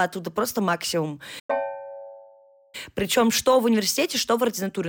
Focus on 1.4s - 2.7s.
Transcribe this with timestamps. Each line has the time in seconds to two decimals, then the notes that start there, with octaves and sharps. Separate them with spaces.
1.49 C#5 E5 G5 A5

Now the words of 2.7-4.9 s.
Причем что в университете, что в ординатуре.